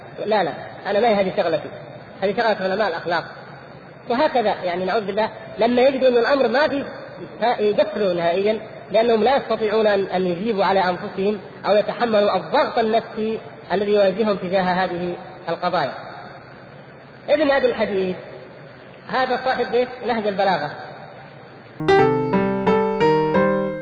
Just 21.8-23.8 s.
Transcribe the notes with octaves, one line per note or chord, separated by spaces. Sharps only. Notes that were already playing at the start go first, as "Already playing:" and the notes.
Already playing: D#3
G4
C3 A4
G3
G3 A4
D#3 A#4
G3 C5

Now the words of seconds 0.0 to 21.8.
لا لا أنا ما هي هذه شغلتي. هذه شغلة علماء الأخلاق. وهكذا يعني نعوذ بالله لما يجدوا أن الأمر ما في يقفلوا نهائيا لأنهم لا يستطيعون ان يجيبوا على أنفسهم أو يتحملوا الضغط النفسي الذي يواجههم تجاه هذه القضايا. ابن ابي الحديث هذا صاحب بيت نهج البلاغة.